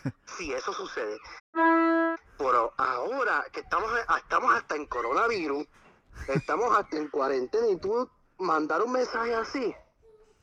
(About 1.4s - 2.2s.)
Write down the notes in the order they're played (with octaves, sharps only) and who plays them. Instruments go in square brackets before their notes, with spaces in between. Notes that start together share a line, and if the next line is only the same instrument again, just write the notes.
[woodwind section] E4